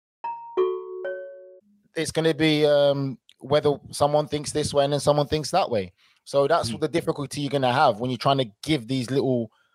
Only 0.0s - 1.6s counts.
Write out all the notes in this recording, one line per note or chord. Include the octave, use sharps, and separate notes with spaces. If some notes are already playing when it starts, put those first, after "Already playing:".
A#5
F#4 A4 C#6
C#5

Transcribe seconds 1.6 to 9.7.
it's going to be um, whether someone thinks this way and then someone thinks that way. So that's mm. the difficulty you're going to have when you're trying to give these little